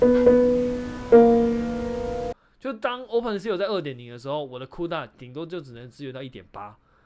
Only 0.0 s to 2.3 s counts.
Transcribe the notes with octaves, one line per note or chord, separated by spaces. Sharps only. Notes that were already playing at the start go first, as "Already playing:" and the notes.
B3
B3
A#3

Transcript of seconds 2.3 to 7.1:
就当 OpenCL 在二点零的时候，我的 CUDA 顶多就只能支援到一点八，